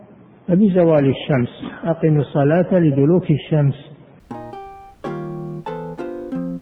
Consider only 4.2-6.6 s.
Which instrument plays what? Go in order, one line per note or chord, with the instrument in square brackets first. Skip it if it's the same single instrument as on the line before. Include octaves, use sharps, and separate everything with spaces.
[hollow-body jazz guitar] A#2 D#4
G4
D#3 G3 A#3 F4 G4 C#5
E2 A4 B4 C5 A5
B3 D4 F4 G4 C5
F3 C4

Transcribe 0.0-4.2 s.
فبزوال الشمس. أقم الصلاة لدلوك الشمس